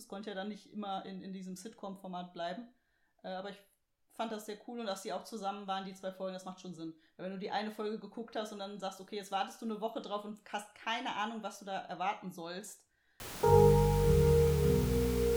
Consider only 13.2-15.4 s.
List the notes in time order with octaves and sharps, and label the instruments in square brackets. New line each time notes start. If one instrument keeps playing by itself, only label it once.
[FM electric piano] G1 G2 D3 G#4 A#4
D#2 D3 F#3
B1 B2 F#3 B3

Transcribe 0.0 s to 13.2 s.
Das konnte ja dann nicht immer in, in diesem Sitcom-Format bleiben. Äh, aber ich fand das sehr cool und dass sie auch zusammen waren, die zwei Folgen, das macht schon Sinn. Weil wenn du die eine Folge geguckt hast und dann sagst, okay, jetzt wartest du eine Woche drauf und hast keine Ahnung, was du da erwarten sollst,